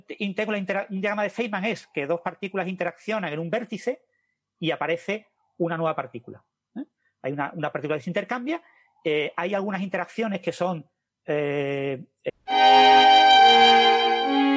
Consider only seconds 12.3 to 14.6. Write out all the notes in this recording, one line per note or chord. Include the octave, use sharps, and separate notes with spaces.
C4 D#4 G#4 G5
A#3 F4 G#4
C#4 G#4